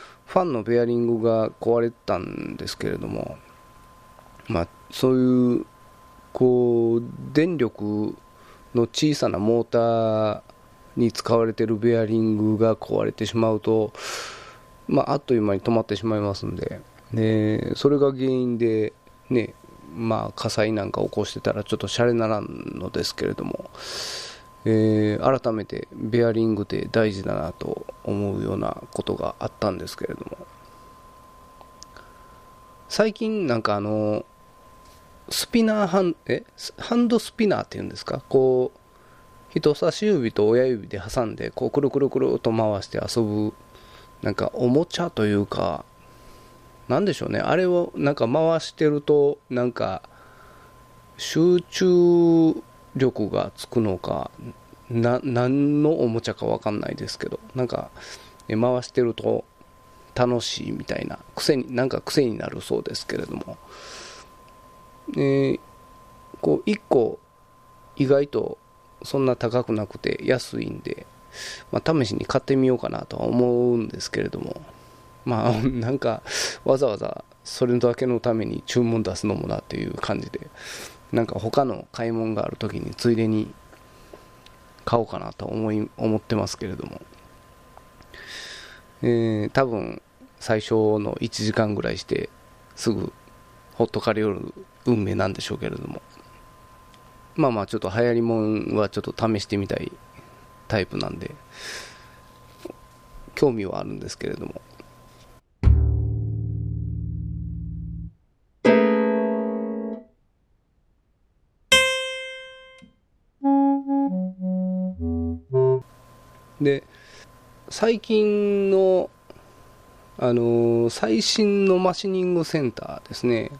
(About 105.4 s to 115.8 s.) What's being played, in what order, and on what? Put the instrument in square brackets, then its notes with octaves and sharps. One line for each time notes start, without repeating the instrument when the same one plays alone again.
[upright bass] A1 D2
[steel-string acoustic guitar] A3 A#3 C#4 G#4 B4
[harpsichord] C5
[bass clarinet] C#4
C#4
F#3
F#3
E2
C3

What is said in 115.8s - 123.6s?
で最近のあの最新のマシニングセンターですね。